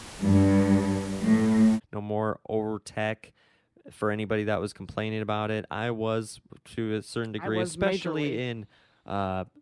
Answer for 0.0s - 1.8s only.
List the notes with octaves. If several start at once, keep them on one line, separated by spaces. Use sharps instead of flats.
G2
A2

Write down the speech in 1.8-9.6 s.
no more over tech for anybody that was complaining about it. I was to a certain degree, especially majorly. in, uh,